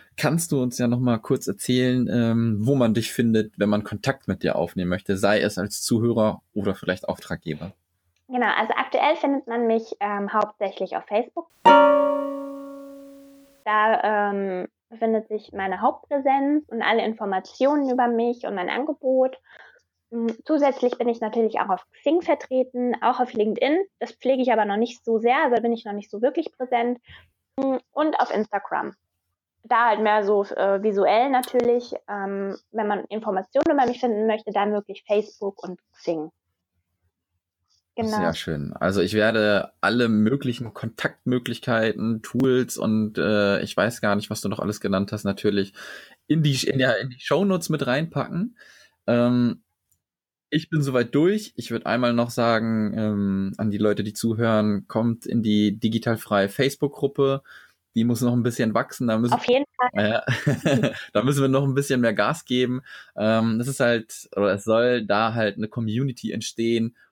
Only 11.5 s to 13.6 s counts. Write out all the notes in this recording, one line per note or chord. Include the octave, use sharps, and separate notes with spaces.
C#4 D5 A#5